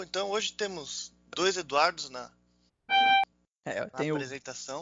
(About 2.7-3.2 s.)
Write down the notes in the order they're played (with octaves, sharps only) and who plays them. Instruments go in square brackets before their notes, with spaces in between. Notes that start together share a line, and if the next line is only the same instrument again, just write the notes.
[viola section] G5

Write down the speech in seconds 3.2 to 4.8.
é, na apresentação.